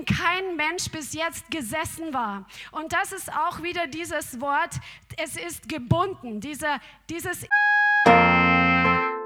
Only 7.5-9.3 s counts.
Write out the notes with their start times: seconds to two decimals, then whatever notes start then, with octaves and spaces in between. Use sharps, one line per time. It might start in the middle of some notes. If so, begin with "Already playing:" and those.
7.52 G#5
8.06 F2 A#3 C4 F4 A#4
8.84 A4 C5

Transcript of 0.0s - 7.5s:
kein Mensch bis jetzt gesessen war. Und das ist auch wieder dieses Wort, es ist gebunden. Dieser, dieses